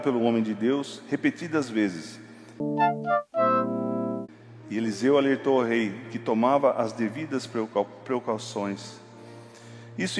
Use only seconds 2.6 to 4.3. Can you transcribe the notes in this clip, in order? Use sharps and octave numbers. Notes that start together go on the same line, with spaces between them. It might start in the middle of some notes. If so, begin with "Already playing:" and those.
Already playing: D3 A3 D4
F5 A5
D5 F5
A#2 G3 C4 E4 C5 E5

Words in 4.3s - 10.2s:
e Eliseu alertou ao rei que tomava as devidas precauções. Isso